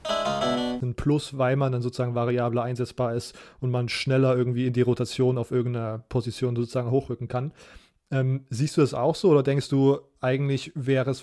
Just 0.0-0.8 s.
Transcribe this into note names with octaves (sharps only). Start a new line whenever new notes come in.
D#4
G#3 D4 E4
C#2 D#4 F4
B2 D4 E4
D4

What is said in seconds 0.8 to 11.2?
ein Plus, weil man dann sozusagen variabler einsetzbar ist und man schneller irgendwie in die Rotation auf irgendeiner Position sozusagen hochrücken kann. Ähm, siehst du das auch so oder denkst du, eigentlich wäre es